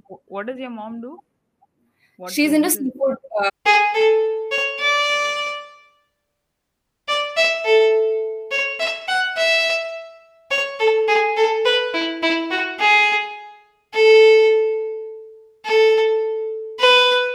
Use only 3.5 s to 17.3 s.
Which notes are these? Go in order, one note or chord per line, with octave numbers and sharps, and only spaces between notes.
G#4
A4
C#5
D5
D5
E5
A4
C#5
E5
F#5
E5
C#5
A4
G#4
A4
B4
E4
E4
F#4
G#4
A4
A4
B4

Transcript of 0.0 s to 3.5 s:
does your mom do? What she's in sea is- food